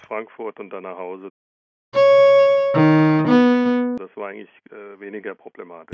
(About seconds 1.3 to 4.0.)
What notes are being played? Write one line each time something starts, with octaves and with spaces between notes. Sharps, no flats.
C#5
D#3
B3